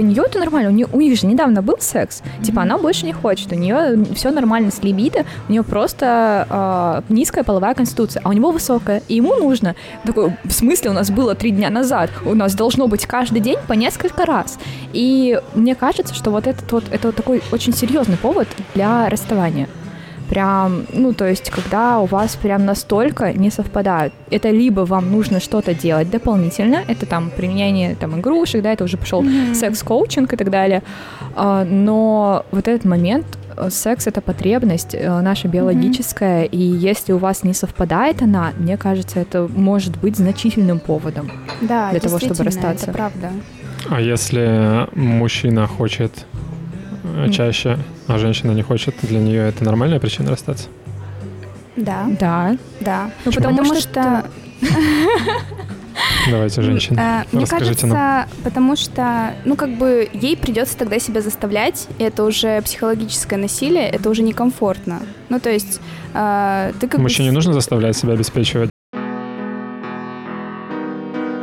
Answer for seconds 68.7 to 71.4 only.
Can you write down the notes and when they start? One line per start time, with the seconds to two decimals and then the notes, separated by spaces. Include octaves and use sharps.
68.93 B2 G#3 B3
69.38 B2 G#3 B3
69.81 E2 B2 G#3
70.25 E2 B2 G#3
70.69 D#3 G3 B3 D#4
71.14 D#3 G3 B3 D#4